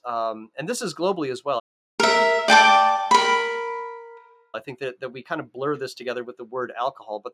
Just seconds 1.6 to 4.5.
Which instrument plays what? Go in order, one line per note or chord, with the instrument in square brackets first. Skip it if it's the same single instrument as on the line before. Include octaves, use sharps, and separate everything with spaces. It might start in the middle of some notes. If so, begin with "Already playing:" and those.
[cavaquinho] A#4 E5
D5 G5 A5 D6
A#4 B5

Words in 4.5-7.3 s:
I think that, that we kind of blur this together with the word alcohol, but